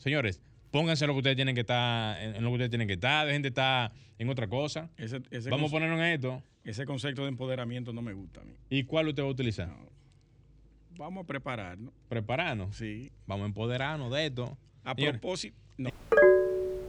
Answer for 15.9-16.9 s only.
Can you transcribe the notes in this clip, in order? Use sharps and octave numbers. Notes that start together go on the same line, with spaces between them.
A4
D5
F#4